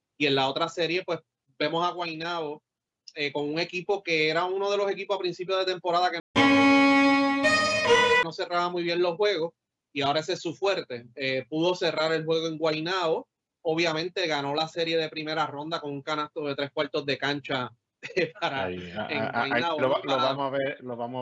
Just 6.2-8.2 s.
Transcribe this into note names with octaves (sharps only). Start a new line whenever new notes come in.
C#4
D#5
B4